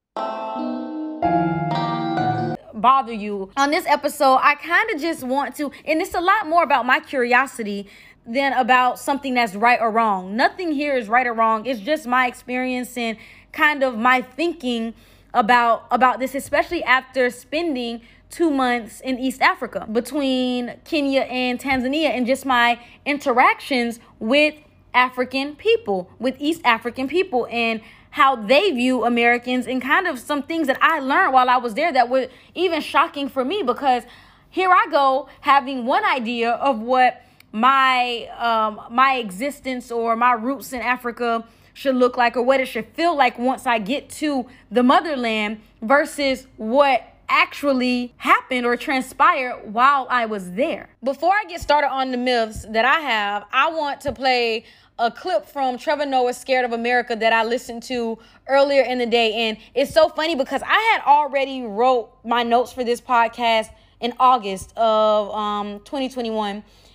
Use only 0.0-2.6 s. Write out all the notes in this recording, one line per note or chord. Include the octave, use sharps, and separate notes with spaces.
A3 C4
B3 D#4
D#3 F3 E4 F5 G#5
A#3 G4
A#2 D3 D#3 F#5
F4 C5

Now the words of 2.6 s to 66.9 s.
bother you? On this episode, I kind of just want to and it's a lot more about my curiosity than about something that's right or wrong. Nothing here is right or wrong. It's just my experience and kind of my thinking about about this especially after spending two months in East Africa between Kenya and Tanzania and just my interactions with African people, with East African people, and how they view Americans, and kind of some things that I learned while I was there that were even shocking for me because here I go having one idea of what my um, my existence or my roots in Africa should look like or what it should feel like once I get to the motherland versus what actually happened or transpired while I was there. Before I get started on the myths that I have, I want to play a clip from Trevor Noah's Scared of America that I listened to earlier in the day. And it's so funny because I had already wrote my notes for this podcast in August of um, 2021.